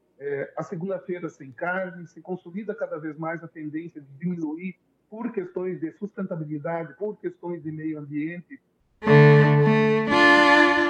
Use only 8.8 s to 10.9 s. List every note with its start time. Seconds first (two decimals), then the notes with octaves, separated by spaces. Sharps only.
9.03 D3 A3
9.63 A3
10.10 D4 F4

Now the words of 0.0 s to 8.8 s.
é, a segunda-feira sem carne, se consolida cada vez mais a tendência de diminuir por questões de sustentabilidade, por questões de meio ambiente,